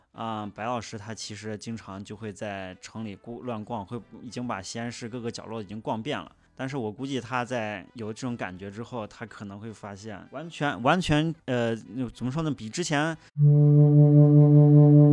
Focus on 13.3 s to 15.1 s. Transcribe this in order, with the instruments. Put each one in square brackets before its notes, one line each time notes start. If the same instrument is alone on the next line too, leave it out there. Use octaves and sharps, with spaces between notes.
[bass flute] D3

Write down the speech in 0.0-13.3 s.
啊、白老师，他其实经常就会在城里逛乱逛，会已经把西安市各个角落已经逛遍了。但是我估计他在有这种感觉之后，他可能会发现完全完全呃怎么说呢？比之前